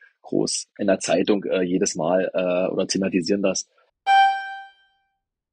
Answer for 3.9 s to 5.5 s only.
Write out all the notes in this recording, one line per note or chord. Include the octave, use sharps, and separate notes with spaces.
G5